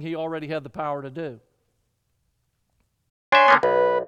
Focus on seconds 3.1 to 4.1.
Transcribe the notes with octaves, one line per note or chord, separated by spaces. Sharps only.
D4 C#5 E5 G#5 C6
D3 A#3 B3
B1 B4